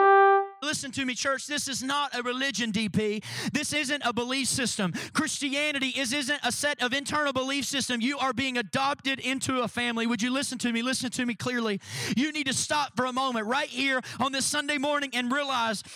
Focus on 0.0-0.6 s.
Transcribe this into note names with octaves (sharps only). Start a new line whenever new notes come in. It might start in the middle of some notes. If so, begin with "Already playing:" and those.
Already playing: G4